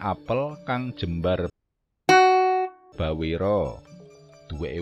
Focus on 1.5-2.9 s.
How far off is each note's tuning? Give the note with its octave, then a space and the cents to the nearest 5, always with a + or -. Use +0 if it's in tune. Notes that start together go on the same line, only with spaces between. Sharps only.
F#4 +10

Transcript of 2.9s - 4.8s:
bawera. Duweke